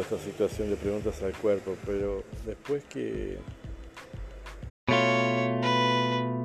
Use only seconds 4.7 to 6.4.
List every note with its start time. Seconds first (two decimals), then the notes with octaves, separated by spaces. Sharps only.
4.88 B2 A3 F4 C#5
5.62 B4